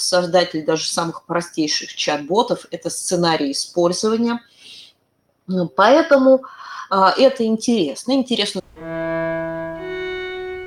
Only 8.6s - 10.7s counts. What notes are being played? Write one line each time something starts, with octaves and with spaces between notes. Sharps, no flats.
E3
F#4